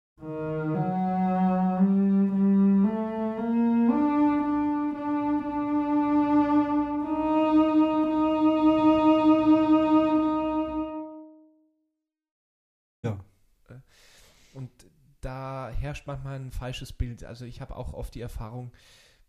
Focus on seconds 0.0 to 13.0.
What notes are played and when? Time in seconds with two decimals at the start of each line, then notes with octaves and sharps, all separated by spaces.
0.22 D#3
0.74 F#3
1.80 G3
2.33 G3
2.84 A3
3.37 A#3
3.90 D4
4.43 D4
4.95 D4
5.47 D4
7.05 D#4
8.10 D#4
10.19 D#4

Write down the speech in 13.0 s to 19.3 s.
ja. Und da herrscht manchmal ein falsches Bild. Also ich habe auch oft die Erfahrung,